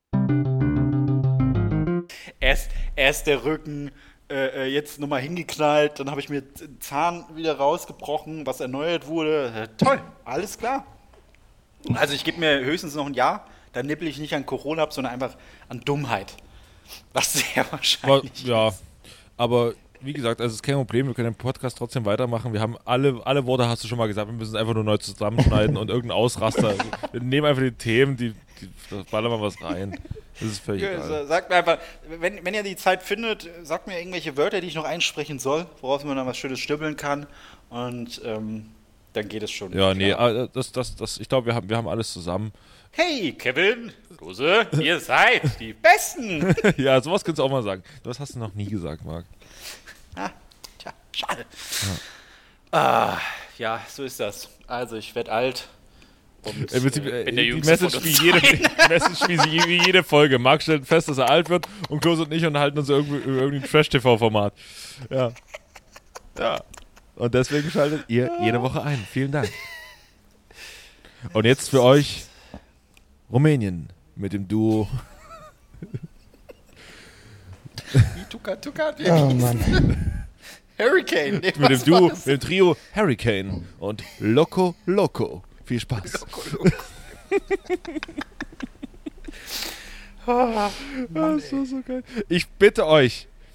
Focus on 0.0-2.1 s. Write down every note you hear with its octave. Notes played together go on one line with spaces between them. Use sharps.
C3 G3
C3 D4
C3
D2 D4
C3
C3
C3
C3
G#1 C4
G#2 F3
G#1 D#3
F3